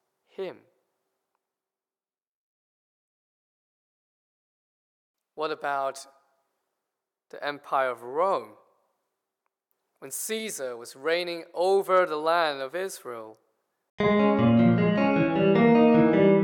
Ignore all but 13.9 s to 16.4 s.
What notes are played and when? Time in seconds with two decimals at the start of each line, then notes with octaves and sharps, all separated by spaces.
14.00 G#3
14.19 C#4
14.39 A#2
14.59 F3
14.78 G#3
14.98 C#4
15.16 E3
15.36 G3
15.55 A#3
15.75 D#4
15.94 E3
16.13 G3